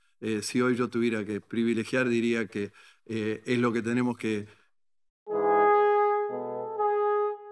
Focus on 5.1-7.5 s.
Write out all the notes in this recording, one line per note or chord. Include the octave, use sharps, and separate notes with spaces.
G#2 E3 G#3 G#4
B2 G#3 B3 A4
G#4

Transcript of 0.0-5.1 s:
eh, si hoy yo tuviera que privilegiar, diría que eh, es lo que tenemos que